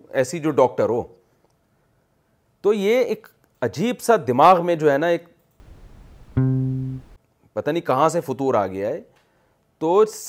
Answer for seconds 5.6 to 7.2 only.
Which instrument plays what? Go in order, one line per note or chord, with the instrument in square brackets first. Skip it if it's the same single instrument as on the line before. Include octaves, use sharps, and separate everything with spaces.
[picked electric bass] C3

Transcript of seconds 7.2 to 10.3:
پتہ نہیں کہاں سے فطور آ گیا ہے تو